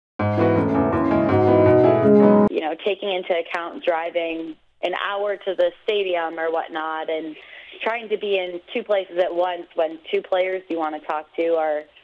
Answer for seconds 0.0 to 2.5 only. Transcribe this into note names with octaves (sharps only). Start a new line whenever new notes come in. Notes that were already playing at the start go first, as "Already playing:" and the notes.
G#2
E3 B3 F#4 B4
E1 A3 C#4
E2 C#3
D#2 C#4 E4
C#3 G#3
G#2 D#4 F#4
E3 B3
B2
A3 E4 G#4
C#3 G#3
F#3 B3 D#4